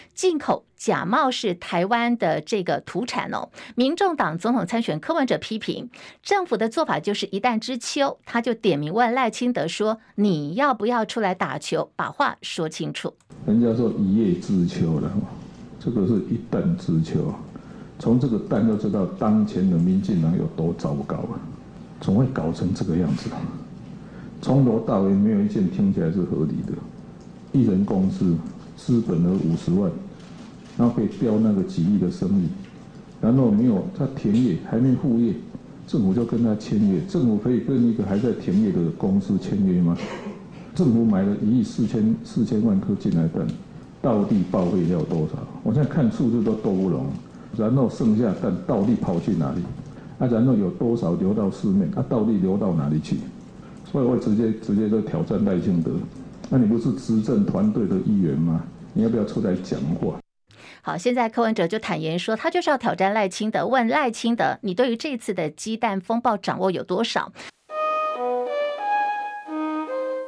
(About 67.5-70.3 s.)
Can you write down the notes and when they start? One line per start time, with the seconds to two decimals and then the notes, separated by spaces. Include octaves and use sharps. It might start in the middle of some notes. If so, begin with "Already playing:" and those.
67.72 D#5
68.19 B3
68.49 D5
68.81 G#5
69.48 D#4
69.90 C5